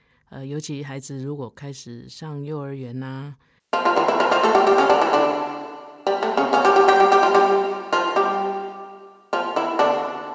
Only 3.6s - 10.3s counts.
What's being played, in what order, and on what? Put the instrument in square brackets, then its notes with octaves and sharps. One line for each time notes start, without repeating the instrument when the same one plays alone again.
[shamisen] F3 F4
F3 F4
E3 E4
E3 E4
F3 F4
F3 F4
A3 A4
G3 G4
G3 G4
C#3 C#4
D3 D4
E3 E4
D3 D4
G3
A3
C#3 C#4
C#3 C#4
G3 G4
G3 G4
G3 G4
G3 G4
G3 G4
F3 F4
G3 G4
F3 F4
G3 G4
F3 F4
E3 E4
D3 D4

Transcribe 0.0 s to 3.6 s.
呃，尤其孩子如果开始上幼儿园呐、